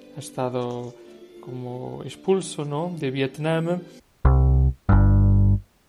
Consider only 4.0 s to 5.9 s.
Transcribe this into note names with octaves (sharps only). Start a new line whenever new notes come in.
C2
G1 G2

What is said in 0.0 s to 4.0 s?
ha estado como expulso ¿no? de Vietnam,